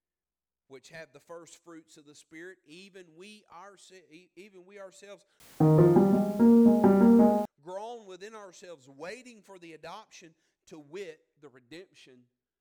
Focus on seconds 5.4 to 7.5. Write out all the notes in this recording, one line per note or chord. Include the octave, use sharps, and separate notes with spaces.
D#3
F3
G3
G#3
A#3
G#3
G3
A#3
G#3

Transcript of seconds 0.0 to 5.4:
which have the first fruits of the Spirit, even we, ourse- even we ourselves,